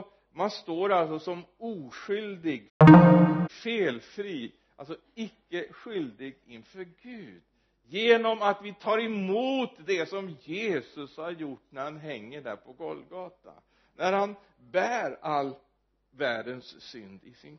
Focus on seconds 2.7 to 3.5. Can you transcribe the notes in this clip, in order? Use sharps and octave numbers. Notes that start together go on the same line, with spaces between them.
D#3
D#4
F3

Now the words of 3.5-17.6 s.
felfri alltså icke skyldig inför Gud. Genom att vi tar emot det som Jesus har gjort när han hänger där på Golgata. När han bär all världens synd i sin